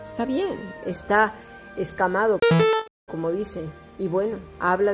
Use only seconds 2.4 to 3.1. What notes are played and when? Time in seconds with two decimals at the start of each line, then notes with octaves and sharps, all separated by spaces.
2.42 A#4
2.51 E3
2.60 A4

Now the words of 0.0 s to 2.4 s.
Está bien, está escamado,